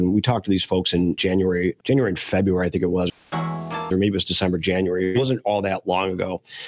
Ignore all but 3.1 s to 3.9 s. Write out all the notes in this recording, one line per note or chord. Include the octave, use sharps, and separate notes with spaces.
E2 G#3 E4 F#4 E5
A#3 E4 A5